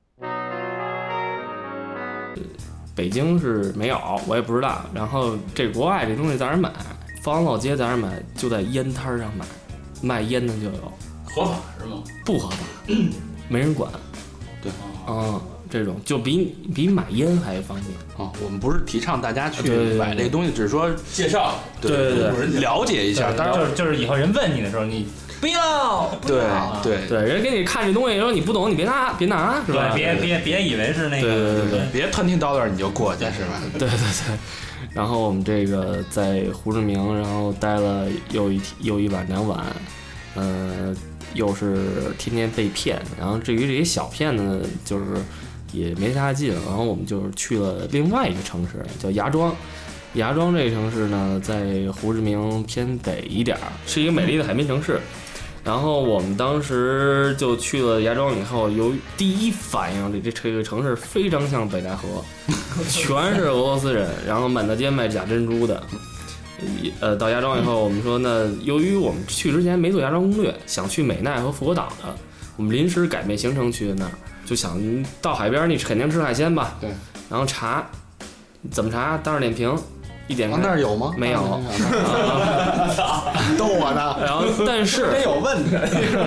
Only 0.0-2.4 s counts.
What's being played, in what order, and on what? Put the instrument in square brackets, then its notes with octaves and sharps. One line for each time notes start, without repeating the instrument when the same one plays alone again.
[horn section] B2 F#3 D#4
F4
G#4
A#4
G#2 F#3 D#4
C#4
B3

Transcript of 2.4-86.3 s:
北京是没有，我也不知道。然后这国外这东西在哪儿买？方老街在哪儿买？就在烟摊儿上买，卖烟的就有，合法是吗？不合法，没人管。对，嗯，这种就比比买烟还方便。啊，我们不是提倡大家去买这个东西，只是说介绍，对对对了解一下。当然，就是就是以后人问你的时候，你不要，不对要对对，人给你看这东西，说你不懂，你别拿，别拿，是吧？对，别别别以为是那对对，对对别 twenty dollar 你就过去是吧？对对对，然后我们这个在胡志明，然后待了又一又一晚两晚，呃，又是天天被骗。然后至于这些小骗呢，就是也没啥劲。然后我们就是去了另外一个城市，叫芽庄。芽庄这个城市呢，在胡志明偏北一点儿，是一个美丽的海滨城市。然后我们当时就去了芽庄以后，由于第一反应，这这这个城市非常像北戴河，全是俄罗斯人，然后满大街卖假珍珠的。呃，到芽庄以后，我们说那由于我们去之前没做芽庄攻略，想去美奈和复活岛的，我们临时改变行程去的那儿，就想到海边，你肯定吃海鲜吧？对。然后查怎么查？当日点评，一点啊那儿有吗？没有啊逗我呢。然后 但是真有问题。